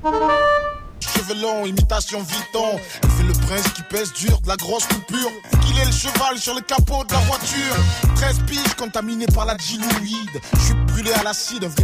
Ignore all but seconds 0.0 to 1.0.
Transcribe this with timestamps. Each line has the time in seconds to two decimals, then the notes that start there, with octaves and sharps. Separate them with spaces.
0.04 D#4
0.12 A4
0.20 D#4
0.28 D5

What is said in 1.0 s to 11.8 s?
cheveux longs, imitation Vuitton. Elle fait le prince qui pèse dur, de la grosse coupure. Qu'il ait le cheval sur le capot de la voiture. 13 piges contaminées par la diluide. Je suis brûlé à l'acide, un vrai